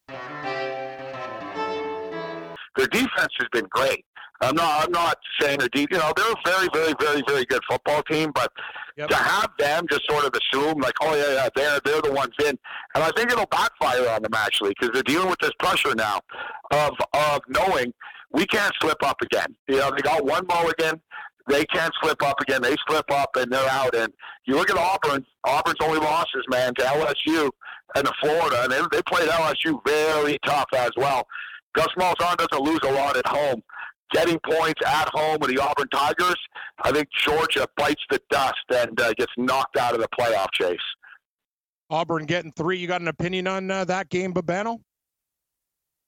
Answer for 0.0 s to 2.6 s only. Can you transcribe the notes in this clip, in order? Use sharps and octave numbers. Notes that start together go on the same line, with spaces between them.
C3
B2
D3
C3 G4
C3
B2
A2
G2
F#2 A4
G2
F#2
E2 E4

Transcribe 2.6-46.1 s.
their defense has been great. I'm not. I'm not saying they're deep. You know, they're a very, very, very, very good football team. But yep. to have them just sort of assume like, oh yeah, yeah, they're they're the ones in, and I think it'll backfire on them actually because they're dealing with this pressure now of of knowing we can't slip up again. You know, they got one mulligan they can't slip up again. They slip up and they're out. And you look at Auburn. Auburn's only losses, man, to LSU and Florida, and they, they played LSU very tough as well. Gus Malzahn doesn't lose a lot at home. Getting points at home with the Auburn Tigers, I think Georgia bites the dust and uh, gets knocked out of the playoff chase. Auburn getting three. You got an opinion on uh, that game, Babano?